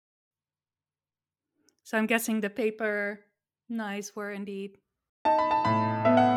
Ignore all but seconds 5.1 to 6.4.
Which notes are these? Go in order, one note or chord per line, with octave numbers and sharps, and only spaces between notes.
D#4 A5
B5
A5
A2 B5
B3 E5
F#5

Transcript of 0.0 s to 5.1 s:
So I'm guessing the paper knives were indeed